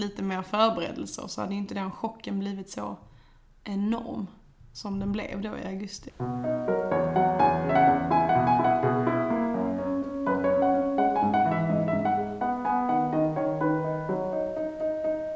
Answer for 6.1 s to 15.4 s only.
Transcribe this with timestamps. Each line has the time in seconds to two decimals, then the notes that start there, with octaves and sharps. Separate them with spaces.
6.20 B2
6.44 D#4
6.68 F#3 A#4
6.91 E2 C#5
7.16 F#3 F#5
7.39 E2 G#5
7.64 C#3
7.69 E5
7.75 F#5
7.87 E2
8.11 E4 G#5
8.29 F#5
8.35 B2
8.47 G#5
8.59 E4
8.64 F#5
8.83 B2 G#4
9.07 E4
9.30 A#3
9.54 F#2
9.78 C#4
10.02 C#4
10.26 F#2 B4
10.44 C#5
10.50 C#4
10.62 F#5
10.74 C#4
10.98 G#3 F#5
11.16 G#5
11.22 G#2
11.34 F#5
11.46 E3
11.52 E5
11.69 G#2 D#5
11.88 E5
11.93 G#2
12.05 F#5
12.17 G#3
12.41 B3 F#5
12.65 B3 G#5
12.89 D#3 F#5
13.13 D#3 D#5
13.36 D#3 C#5
13.61 D#3 B4
13.84 D#4
14.09 F#3
14.33 D#4
14.56 D#4
14.80 D#4
15.04 D#4